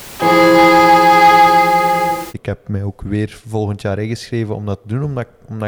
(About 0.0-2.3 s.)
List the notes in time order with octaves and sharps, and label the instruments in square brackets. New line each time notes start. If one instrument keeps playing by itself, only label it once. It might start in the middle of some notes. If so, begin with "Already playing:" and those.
[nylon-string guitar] E3 F3 [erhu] G#4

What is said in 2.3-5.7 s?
ik heb mij ook weer volgend jaar ingeschreven om dat te doen, omdat, ik- omdat